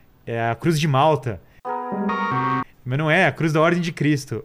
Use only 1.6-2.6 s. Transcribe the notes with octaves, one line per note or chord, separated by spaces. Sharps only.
B3 G#4 A#4
G3 G#3
A#4 A#5 C#6 D#6
C3 F#4